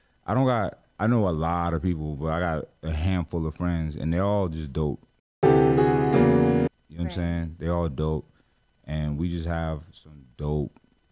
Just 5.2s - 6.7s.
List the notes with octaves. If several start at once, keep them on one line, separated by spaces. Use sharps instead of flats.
D2 C3 E3 G4 A4
F#4 G#4
E2 C#3 F#3 A#3